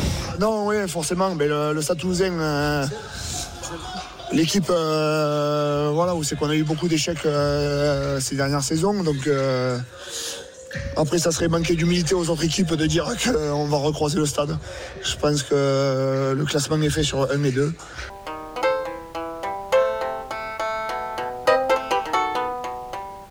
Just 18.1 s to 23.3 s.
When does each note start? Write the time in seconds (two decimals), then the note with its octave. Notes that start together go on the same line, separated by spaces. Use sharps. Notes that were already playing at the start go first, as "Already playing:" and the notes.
Already playing: G3
18.27 D#3
18.56 B3
18.63 A4 C5
18.85 E3
19.15 E3
19.43 G3
19.72 A3 A4 C5
20.01 C3
20.31 A3
20.59 A3
20.89 B2
21.18 B2
21.47 C4 B4 D#5
21.69 A4 C5
21.76 A3
21.91 G4 B4
22.05 D#3
22.13 F#4 A4
22.35 B3
22.64 B2
22.93 G3